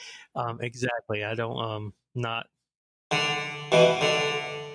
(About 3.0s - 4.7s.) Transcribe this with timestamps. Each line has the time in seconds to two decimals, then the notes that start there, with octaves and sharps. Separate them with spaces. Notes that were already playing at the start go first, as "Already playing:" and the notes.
3.11 D3
3.72 B2 E3
4.01 D3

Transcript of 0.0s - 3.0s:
Um, exactly. I don't, um, not,